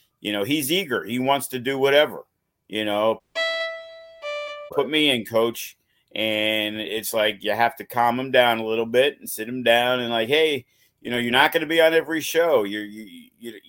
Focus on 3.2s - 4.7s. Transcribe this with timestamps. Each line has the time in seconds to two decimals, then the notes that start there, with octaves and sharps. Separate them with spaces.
3.36 E5
4.23 D5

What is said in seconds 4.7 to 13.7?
put me in, coach and it's like you have to calm them down a little bit and sit them down and like hey you know you're not going to be on every show you're you, you,